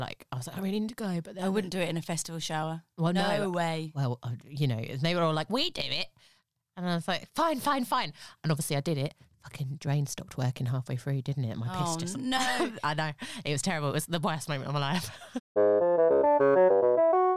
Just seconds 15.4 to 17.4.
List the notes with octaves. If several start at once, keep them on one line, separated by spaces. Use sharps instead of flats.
G#2
F3
E3
C#2
D4
C#3
F#3
G2
B2
E4
F#4